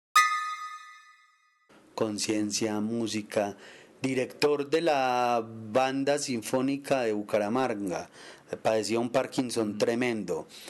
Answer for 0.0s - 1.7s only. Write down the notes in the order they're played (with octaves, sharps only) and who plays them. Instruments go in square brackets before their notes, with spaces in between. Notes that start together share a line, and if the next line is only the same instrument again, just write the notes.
[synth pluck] D#6 A6 B6 C7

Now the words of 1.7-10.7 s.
conciencia, música. Director de la banda sinfónica de Bucaramanga, padecía un Parkinson tremendo.